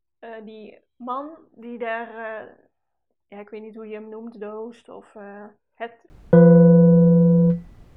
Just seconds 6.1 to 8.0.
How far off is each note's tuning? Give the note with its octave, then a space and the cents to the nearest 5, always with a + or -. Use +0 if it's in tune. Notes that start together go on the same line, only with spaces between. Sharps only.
F3 -30 B4 +0